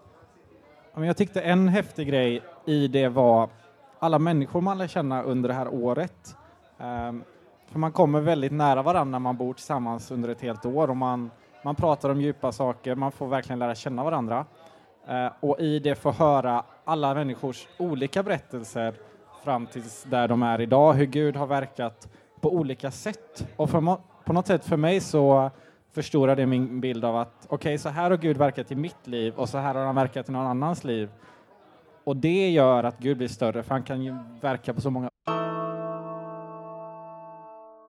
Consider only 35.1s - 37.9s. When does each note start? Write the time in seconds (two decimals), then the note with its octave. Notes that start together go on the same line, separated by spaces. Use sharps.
35.27 E3 A3 D#4 E5 C#6 D#6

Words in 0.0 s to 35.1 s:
Jag tyckte en häftig grej i det var alla människor man lär känna under det här året. Ehm, för man kommer väldigt nära varandra när man bor tillsammans under ett helt år och man, man pratar om djupa saker, man får verkligen lära känna varandra. Eh, och i det få höra alla människors olika berättelser fram tills där de är idag, hur Gud har verkat på olika sätt. Och för, på något sätt för mig så förstorar det min bild av att okej, så här har Gud verkat i mitt liv och så här har han verkat i någon annans liv. Och det gör att Gud blir större, för han kan ju verka på så många